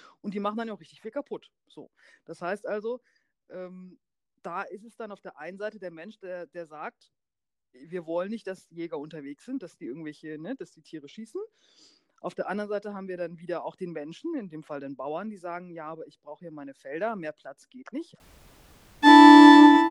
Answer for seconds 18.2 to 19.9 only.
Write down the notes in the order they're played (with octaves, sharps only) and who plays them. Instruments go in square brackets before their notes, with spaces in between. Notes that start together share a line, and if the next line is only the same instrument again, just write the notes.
[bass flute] D4 [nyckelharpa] E4 A5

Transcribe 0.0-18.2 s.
und die machen dann ja auch richtig viel kaputt. So. Das heißt also, ähm, da ist es dann auf der einen Seite der Mensch, der, der sagt, wir wollen nicht, dass Jäger unterwegs sind, dass die irgendwelche, ne, dass die Tiere schießen. Auf der anderen Seite haben wir dann wieder auch den Menschen, in dem Fall den Bauern, die sagen, ja, aber ich brauche hier meine Felder, mehr Platz geht nicht.